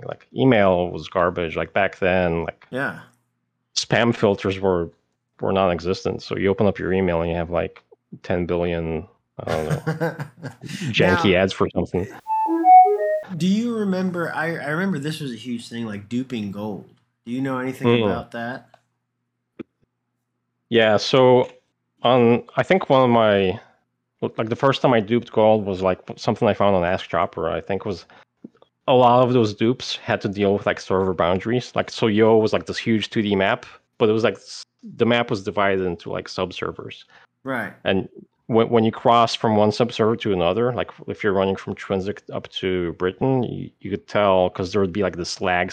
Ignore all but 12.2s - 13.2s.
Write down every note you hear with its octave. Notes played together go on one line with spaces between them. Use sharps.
A5
E4
F#5
G#4
D#5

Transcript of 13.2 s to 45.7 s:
Do you remember? I, I remember this was a huge thing, like duping gold. Do you know anything mm. about that? Yeah. So on, I think one of my, like the first time I duped gold was like something I found on Ask Chopper. I think was a lot of those dupes had to deal with like server boundaries. Like so, UO was like this huge 2D map, but it was like the map was divided into like sub servers. Right. And when, when you cross from one sub server to another, like if you're running from Trinsic up to Britain, you, you could tell because there would be like this lag